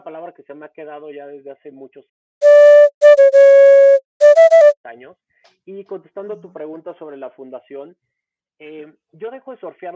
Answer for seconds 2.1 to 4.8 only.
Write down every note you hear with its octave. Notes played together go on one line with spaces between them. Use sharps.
D5
D5
C#5
C#5
D5
E5
E5
D5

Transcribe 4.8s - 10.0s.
años. Y contestando a tu pregunta sobre la fundación, eh, yo dejo de surfear